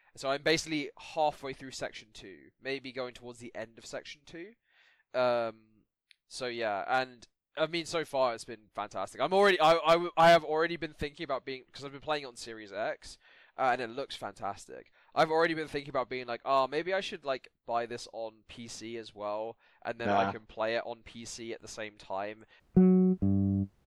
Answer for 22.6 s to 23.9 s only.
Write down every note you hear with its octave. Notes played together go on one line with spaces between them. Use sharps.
F#3
G2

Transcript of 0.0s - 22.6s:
so I'm basically halfway through section two, maybe going towards the end of section two. Um, so yeah, and I mean so far it's been fantastic. I'm already I I, I have already been thinking about being because I've been playing on Series X. Uh, and it looks fantastic. I've already been thinking about being like, oh, maybe I should like buy this on PC as well, and then I can play it on PC at the same time